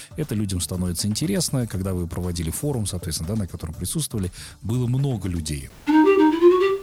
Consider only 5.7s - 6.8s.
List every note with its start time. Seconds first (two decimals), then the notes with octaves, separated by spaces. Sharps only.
5.87 D4
5.92 D#4
6.05 G4
6.18 D#4
6.31 E4
6.40 F4
6.50 F#4
6.60 G4